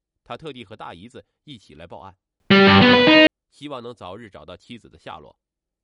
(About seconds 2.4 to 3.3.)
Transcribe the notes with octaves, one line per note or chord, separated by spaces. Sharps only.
G3
G2
B3
B4
D#4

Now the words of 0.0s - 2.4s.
他特地和大姨子一起来报案，